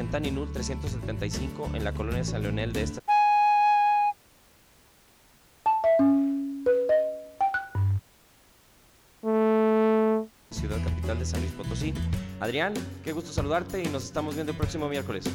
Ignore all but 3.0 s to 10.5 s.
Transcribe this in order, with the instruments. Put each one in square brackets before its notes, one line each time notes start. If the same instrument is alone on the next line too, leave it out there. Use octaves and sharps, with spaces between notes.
[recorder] G#5
[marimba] A5
E5
C#4
B4
D#5
G5
F#6
G2
[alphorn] A3